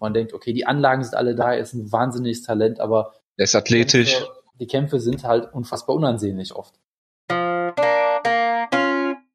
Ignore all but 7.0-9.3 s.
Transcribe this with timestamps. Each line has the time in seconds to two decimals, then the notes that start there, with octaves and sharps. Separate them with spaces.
7.30 F3
7.77 D4
7.83 A#3
8.25 A#3
8.72 C#4 F4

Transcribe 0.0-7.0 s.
Man denkt, okay, die Anlagen sind alle da, er ist ein wahnsinniges Talent, aber Er ist athletisch. Die Kämpfe, die Kämpfe sind halt unfassbar unansehnlich oft.